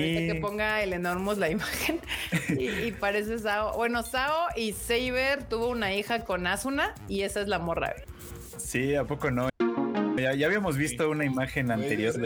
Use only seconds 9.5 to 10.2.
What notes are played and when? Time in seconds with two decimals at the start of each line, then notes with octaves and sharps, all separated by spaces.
9.60 A#3 F4
9.77 C#3
9.95 G#3 D#4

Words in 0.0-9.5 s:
que ponga el enormos la imagen y, parece Sao. Bueno, Sao y Saber tuvo una hija con Asuna y esa es la morra. Sí, ¿a poco no?